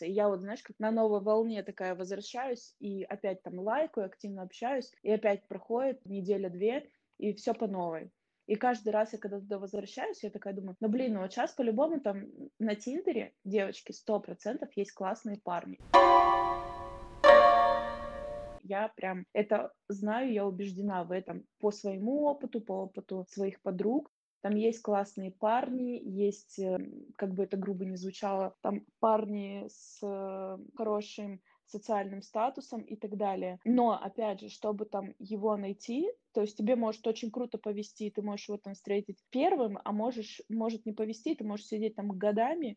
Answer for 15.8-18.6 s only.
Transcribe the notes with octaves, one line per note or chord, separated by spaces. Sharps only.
F4 G4 C#5 B5
A#3 C#5 D5